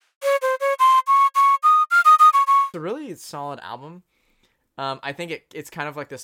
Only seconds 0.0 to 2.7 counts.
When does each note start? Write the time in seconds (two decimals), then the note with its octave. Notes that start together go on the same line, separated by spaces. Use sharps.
0.23 C#5
0.42 C5
0.61 C#5
0.80 C6
1.07 C#6
1.35 C#6
1.63 D#6
1.91 F6
2.05 D#6
2.19 D#6
2.33 C#6
2.47 C#6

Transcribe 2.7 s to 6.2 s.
a really solid album. Um, I think it it's kind of like this